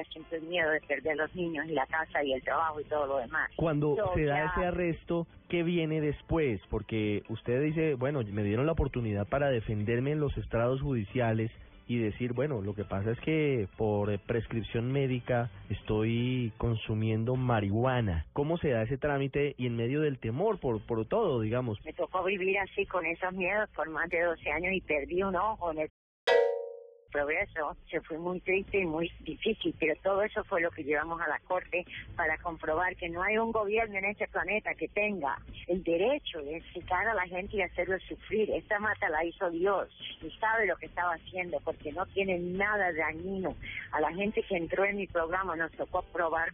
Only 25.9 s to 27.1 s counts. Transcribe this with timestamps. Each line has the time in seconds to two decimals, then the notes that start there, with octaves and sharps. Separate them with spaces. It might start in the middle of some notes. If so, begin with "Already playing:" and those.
26.27 A#4 B4 C#5 E5 F#5 A#5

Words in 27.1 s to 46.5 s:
progreso. Se fue muy triste y muy difícil, pero todo eso fue lo que llevamos a la corte para comprobar que no hay un gobierno en este planeta que tenga el derecho de enseñar a la gente y hacerlo sufrir. Esta mata la hizo Dios y sabe lo que estaba haciendo porque no tiene nada dañino. A la gente que entró en mi programa nos tocó probar